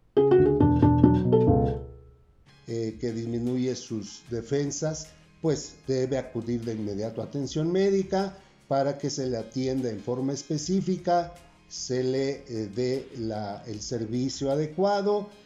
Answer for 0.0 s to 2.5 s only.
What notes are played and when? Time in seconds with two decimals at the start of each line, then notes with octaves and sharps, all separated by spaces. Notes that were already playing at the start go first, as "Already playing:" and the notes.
0.17 C#3 G#4
0.31 F#4
0.38 D2
0.45 G#4
0.60 E1 D4
0.82 E1 D4
1.03 F#3 D4
1.24 B2
1.32 A4
1.47 C#2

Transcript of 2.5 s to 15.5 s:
eh, que disminuye sus defensas, pues debe acudir de inmediato a atención médica para que se le atienda en forma específica, se le eh, dé el servicio adecuado